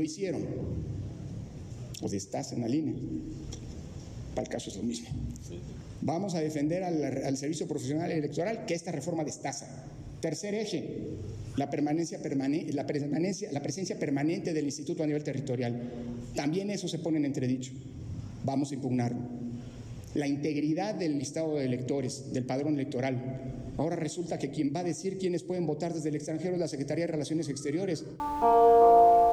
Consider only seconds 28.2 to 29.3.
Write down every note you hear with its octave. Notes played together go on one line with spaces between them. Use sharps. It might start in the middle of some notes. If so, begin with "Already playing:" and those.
Already playing: D4
A#3
F3